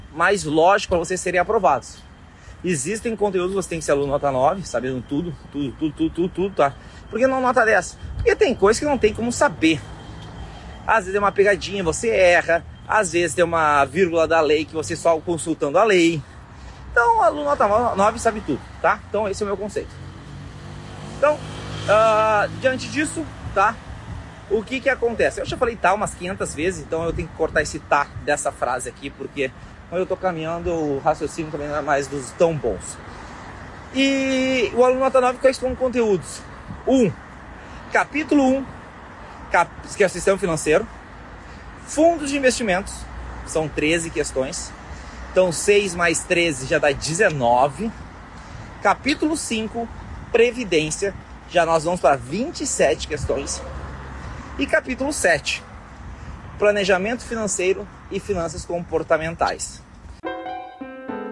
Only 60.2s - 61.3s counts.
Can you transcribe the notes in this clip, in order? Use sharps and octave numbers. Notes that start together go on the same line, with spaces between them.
E4 F#4 C5
F#5 G5
C4
G#3 B3 C4 A4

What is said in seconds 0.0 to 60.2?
mais lógico para vocês serem aprovados. Existem conteúdos que você tem que ser aluno nota 9, sabendo tudo, tudo, tudo, tudo, tudo, tudo, tá? Por que não nota 10? Porque tem coisas que não tem como saber. Às vezes é uma pegadinha, você erra. Às vezes tem uma vírgula da lei que você só consultando a lei. Então, aluno nota 9 sabe tudo, tá? Então, esse é o meu conceito. Então, uh, diante disso, tá? O que que acontece? Eu já falei tá umas 500 vezes, então eu tenho que cortar esse tá dessa frase aqui, porque quando eu estou caminhando, o raciocínio também não é mais dos tão bons. E o aluno nota 9 quais são conteúdos? 1. Um, capítulo 1, um, cap, que é o sistema financeiro. Fundos de investimentos, são 13 questões. Então 6 mais 13 já dá 19. Capítulo 5, Previdência, já nós vamos para 27 questões. E capítulo 7, Planejamento financeiro e finanças comportamentais.